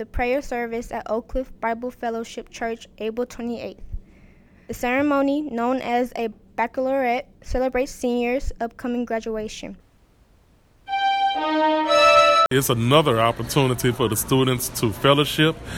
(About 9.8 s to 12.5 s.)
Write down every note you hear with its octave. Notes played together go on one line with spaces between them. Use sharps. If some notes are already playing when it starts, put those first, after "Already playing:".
G5
D#4
D5 E5 E6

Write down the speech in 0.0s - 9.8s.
the prayer service at Oak Cliff Bible Fellowship Church April 28th. The ceremony, known as a baccalaureate celebrates seniors' upcoming graduation.